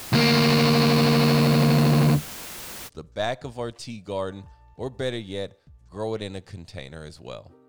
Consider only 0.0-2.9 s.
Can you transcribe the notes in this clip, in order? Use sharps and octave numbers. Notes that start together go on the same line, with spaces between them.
D2 A#3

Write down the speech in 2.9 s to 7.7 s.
the back of our tea garden, or better yet, grow it in a container as well.